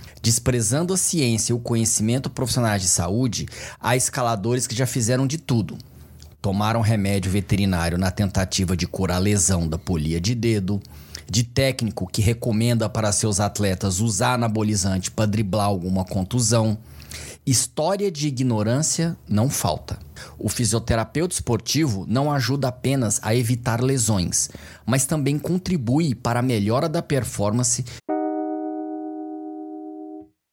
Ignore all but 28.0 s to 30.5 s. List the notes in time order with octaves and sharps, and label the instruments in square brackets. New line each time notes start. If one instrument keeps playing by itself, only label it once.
[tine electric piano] D#4 G4 D#5 F#5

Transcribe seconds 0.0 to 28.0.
Desprezando a ciência e o conhecimento profissionais de saúde, há escaladores que já fizeram de tudo. Tomaram remédio veterinário na tentativa de curar a lesão da polia de dedo, de técnico que recomenda para seus atletas usar anabolizante para driblar alguma contusão História de ignorância não falta. O fisioterapeuta esportivo não ajuda apenas a evitar lesões, mas também contribui para a melhora da performance